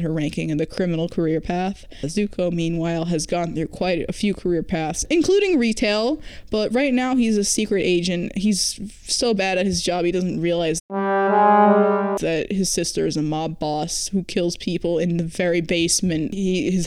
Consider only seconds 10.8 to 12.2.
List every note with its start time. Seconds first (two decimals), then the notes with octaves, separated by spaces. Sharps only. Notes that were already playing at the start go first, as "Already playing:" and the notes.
10.92 G3
11.29 G#3
11.66 G3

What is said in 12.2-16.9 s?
that his sister is a mob boss who kills people in the very basement he, his